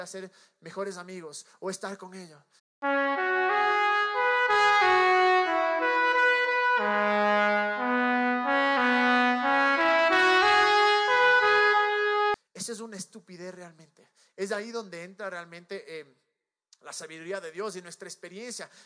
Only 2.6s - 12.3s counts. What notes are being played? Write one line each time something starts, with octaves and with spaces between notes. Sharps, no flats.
C#4
F#4
G#4
B4
G#4
F#4
E4
B4
B4
B4
G#3
B3
C#4
B3
C#4
E4
F#4
G#4
B4
G#4
G#4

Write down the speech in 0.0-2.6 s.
a ser mejores amigos o estar con ellos.